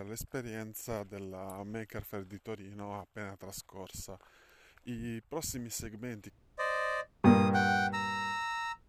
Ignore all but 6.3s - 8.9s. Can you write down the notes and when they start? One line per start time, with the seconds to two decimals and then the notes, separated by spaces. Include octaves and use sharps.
6.58 C5 D5 D#5
7.24 G2 A#2 A#3 D#6
7.54 F#5 G5
7.93 A#5 E6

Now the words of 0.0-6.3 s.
l'esperienza della Maker Fair di Torino appena trascorsa. I prossimi segmenti